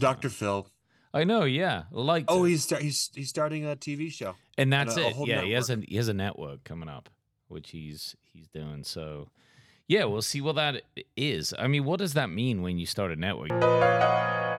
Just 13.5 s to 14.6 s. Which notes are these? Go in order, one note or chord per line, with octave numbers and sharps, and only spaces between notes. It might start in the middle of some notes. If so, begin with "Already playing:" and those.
Already playing: A#2 F3
B4 D#5
C#5 F5
D#5 F#5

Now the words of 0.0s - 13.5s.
Dr. Phil. I know, yeah. Like Oh, he's he's he's starting a TV show. and that's a- a it. whole Yeah, he has a he has a network coming up, which he's he's doing. So, yeah, we'll see what that is. I mean, what does that mean when you start a network?